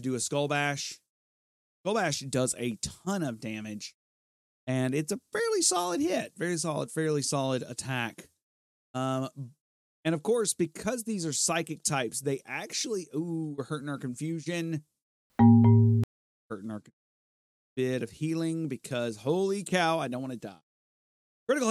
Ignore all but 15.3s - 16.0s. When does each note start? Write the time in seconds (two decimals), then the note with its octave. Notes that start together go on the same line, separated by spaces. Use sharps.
15.39 A2 A#3
15.64 A2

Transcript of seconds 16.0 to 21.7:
hurting our bit of healing because holy cow, I don't want to die. Critical